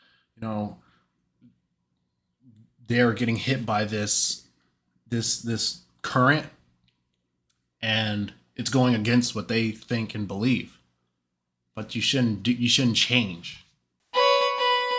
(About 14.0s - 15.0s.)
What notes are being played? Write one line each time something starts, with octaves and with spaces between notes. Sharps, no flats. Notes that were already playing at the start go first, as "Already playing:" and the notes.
B4 C#5
B4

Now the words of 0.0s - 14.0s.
you know, they're getting hit by this this this current and it's going against what they think and believe but you shouldn't do, you shouldn't change